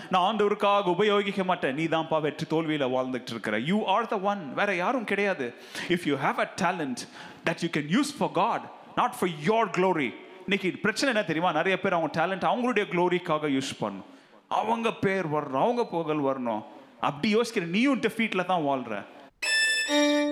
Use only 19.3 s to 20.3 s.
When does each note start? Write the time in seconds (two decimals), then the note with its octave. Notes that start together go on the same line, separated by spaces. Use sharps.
19.43 A6 E7
19.88 D4 A#6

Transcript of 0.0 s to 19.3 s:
நான் ஆண்டவருக்காக உபயோகிக்க மாட்டேன். நீ தான்ப்பா வெற்றி தோல்வியில் வாழ்ந்துட்டு இருக்கிற. யூ ஆர் த ஒன் வேற யாரும் கிடையாது. If you have a talent that you can use for God not for your glory இன்னைக்கு பிரச்சனை என்ன தெரியுமா? நிறைய பேர் அவங்க டேலண்ட் அவங்களுடைய க்ளோரிக்காக யூஸ் பண்ணும். அவங்க பேர் வரணும் அவங்க புகழ் வரணும். அப்படி யோசிக்கிற நீயும் டெஃபீட்டில் தான் வாழ்கிற